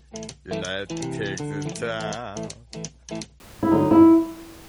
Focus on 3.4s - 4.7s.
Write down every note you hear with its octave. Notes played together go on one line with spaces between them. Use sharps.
E4
D2 D3 F#3 D#4
E4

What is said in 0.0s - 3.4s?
United takes its time.